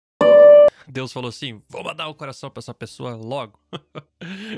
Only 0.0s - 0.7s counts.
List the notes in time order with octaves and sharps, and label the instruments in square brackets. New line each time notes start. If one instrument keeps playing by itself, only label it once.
[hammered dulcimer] D5